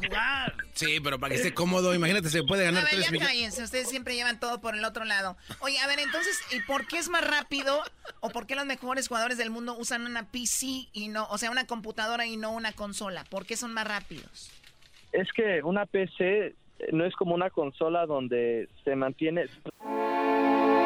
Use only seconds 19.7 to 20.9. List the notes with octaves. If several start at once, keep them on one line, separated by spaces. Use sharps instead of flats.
A3 C#4 F4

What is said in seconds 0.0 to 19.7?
a jugar. Sí, pero para que esté cómodo, imagínate, se puede ganar a ver, ya cállense, ustedes siempre llevan todo por el otro lado. Oye, a ver, entonces, ¿y por qué es más rápido o por qué los mejores jugadores del mundo usan una PC y no, o sea, una computadora y no una consola? ¿Por qué son más rápidos? Es que una PC no es como una consola donde se mantiene,